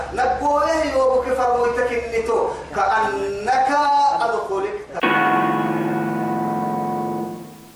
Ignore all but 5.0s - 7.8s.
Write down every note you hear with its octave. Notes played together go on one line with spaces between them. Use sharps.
A2 D#3 F3 B3 F#4